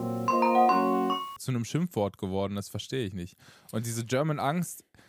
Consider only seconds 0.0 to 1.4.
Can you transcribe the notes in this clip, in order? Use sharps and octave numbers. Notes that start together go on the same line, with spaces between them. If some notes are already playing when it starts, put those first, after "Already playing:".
Already playing: A#2 F#3 C4
A#3 F4 C5 D#5 C6
A#5
F#5
F#3 A#3 C#4 F#4 C6
C#6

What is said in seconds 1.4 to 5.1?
zu einem Schimpfwort geworden? Das verstehe ich nicht. Und diese German Angst,